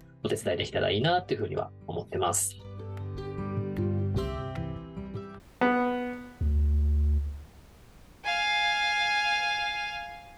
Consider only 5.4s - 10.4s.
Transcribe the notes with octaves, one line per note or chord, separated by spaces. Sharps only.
B3
D2
F5 G#5